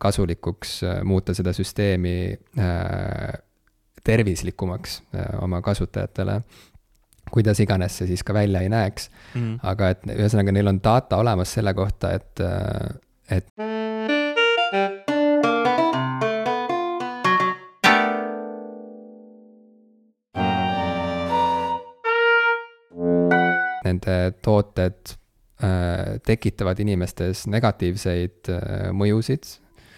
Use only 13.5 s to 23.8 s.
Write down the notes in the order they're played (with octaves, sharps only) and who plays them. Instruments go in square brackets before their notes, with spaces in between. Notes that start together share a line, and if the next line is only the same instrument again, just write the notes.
[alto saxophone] A3
D4
A#4
F5
G3
[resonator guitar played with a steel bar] D4
A#3
B3
E4
C3
A3
B3
F4
B3
F#3
F#3
[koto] A3 B3 D4 G4 A#4
[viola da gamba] F#2 A2 A#3 [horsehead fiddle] G5 A#5
[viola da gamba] F2 D5
[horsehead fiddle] B4 [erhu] A#5
[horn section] A#4
[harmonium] F2
[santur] F#5 B5